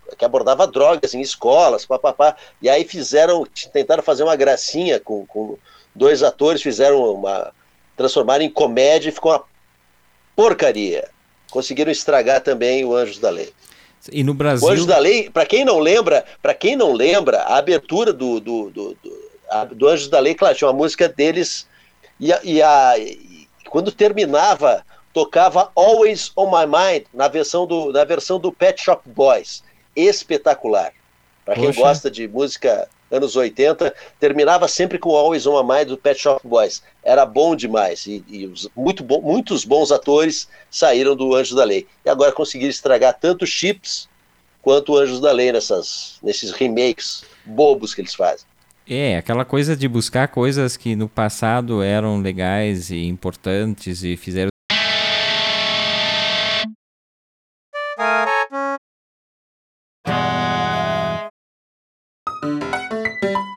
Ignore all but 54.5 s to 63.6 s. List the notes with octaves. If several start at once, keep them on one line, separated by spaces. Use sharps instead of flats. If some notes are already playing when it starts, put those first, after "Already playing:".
G#3 A3
D5
A3 A#4 F5 G#5 D#6
A4 C#5 G#5 A#5
C#4
E2 G2 B2 G#3 B3 F#5
E5
D#6
D3
F1
F#5
A3
B6
G3
B5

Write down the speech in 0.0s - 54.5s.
que abordava drogas em escolas, papapá. E aí fizeram, tentaram fazer uma gracinha com, com dois atores, fizeram uma. Transformaram em comédia e ficou uma porcaria. Conseguiram estragar também o Anjos da Lei. E no Brasil. O Anjos da Lei, para quem não lembra, para quem não lembra, a abertura do, do, do, do a, do Anjos da Lei, claro, tinha uma música deles, e, a, e, a, e quando terminava, tocava Always on My Mind na versão do, na versão do Pet Shop Boys. Espetacular. Para quem gosta de música anos 80, terminava sempre com Always on My Mind do Pet Shop Boys. Era bom demais. E, e muito bom, muitos bons atores saíram do Anjos da Lei. E agora conseguiram estragar tanto Chips quanto Anjos da Lei nessas, nesses remakes bobos que eles fazem. É, aquela coisa de buscar coisas que no passado eram legais e importantes e fizeram